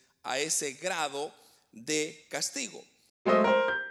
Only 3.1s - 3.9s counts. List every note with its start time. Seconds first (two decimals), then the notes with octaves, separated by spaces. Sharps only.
3.25 F#3 G#3 A3 C5 D#5 E5
3.44 A#4 C5
3.68 G6